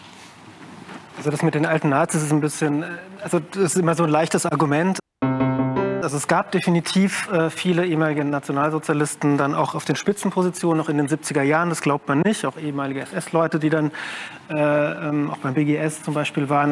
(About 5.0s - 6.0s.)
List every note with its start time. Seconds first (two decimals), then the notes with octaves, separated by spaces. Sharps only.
5.22 C3
5.40 C3
5.59 C3
5.76 G3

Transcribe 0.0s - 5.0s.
Also das mit den alten Nazis ist ein bisschen, äh, also das ist immer so ein leichtes Argument.